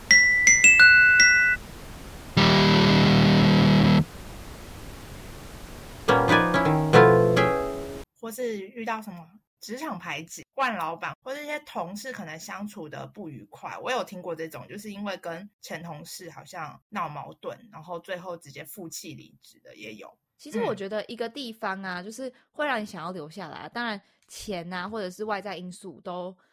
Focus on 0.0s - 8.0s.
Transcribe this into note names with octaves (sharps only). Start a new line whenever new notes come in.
B6
C7
E7
F#6
B6
D#2 G3
A#2 G3 A#3 B3 C#4
F3 D#4 B4 D5 G#5
C#4 E4
D#3
B2 F3 A3 B3 E4 F4
C#4 G#4 E5 G5